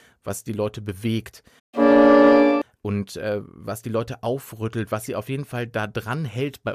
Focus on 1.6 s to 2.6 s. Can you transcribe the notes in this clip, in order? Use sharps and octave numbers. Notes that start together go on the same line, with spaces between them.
A#2 C#3 A#3 D4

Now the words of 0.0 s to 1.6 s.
was die Leute bewegt,